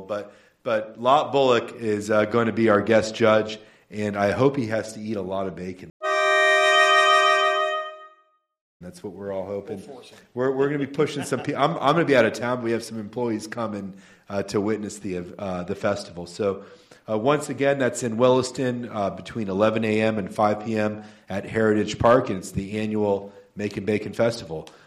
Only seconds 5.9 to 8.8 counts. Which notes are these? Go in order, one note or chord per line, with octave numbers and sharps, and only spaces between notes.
F4 G4 D#5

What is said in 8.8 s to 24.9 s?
That's what we're all hoping. We're we're going to be pushing some. people. I'm I'm going to be out of town. But we have some employees coming uh, to witness the uh, the festival. So. Uh, once again, that's in Williston uh, between 11 a.m. and 5 p.m. at Heritage Park, and it's the annual Makin' Bacon Festival.